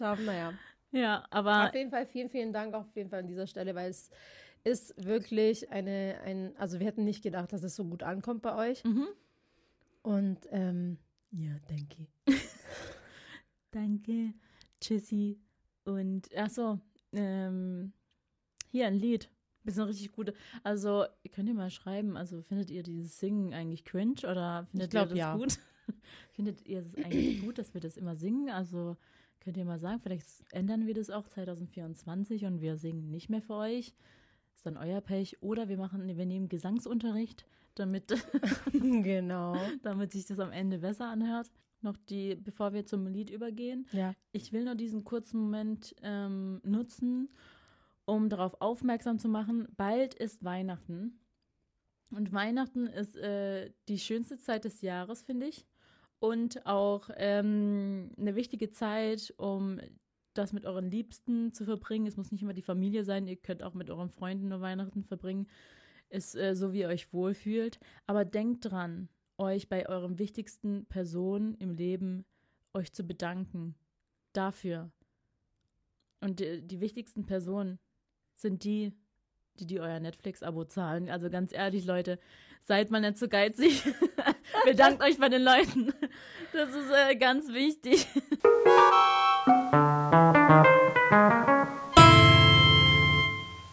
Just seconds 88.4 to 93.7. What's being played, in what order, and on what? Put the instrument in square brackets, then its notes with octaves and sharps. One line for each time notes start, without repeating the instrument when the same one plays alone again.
[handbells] G#4 A#4
[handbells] F#4 A#4 [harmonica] B4 C#5 G#5
[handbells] A#5 D6 G6
[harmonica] G5 C#6 E6
[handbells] C4 F#5
[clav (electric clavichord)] D3
E3
D4
D#3
C5
B4
G#3
A#3
C#4
[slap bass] F2 D3 [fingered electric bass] G#2 B2 D4 [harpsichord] E4 [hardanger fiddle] C6